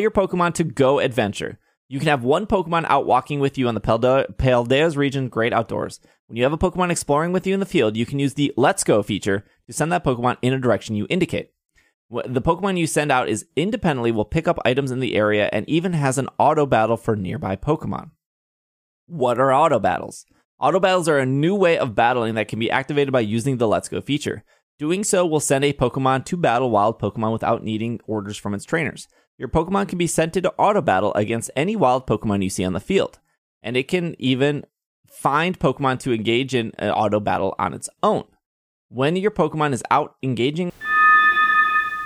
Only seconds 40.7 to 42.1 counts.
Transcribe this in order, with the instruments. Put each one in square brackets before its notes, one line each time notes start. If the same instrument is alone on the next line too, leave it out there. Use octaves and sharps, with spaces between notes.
[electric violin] D#6 A6